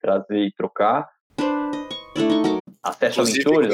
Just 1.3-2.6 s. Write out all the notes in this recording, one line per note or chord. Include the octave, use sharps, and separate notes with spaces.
D4 B4 C5
D#5
C#6
A3 D4 E4 D5
D#4 C#6
F#3 A#4 D6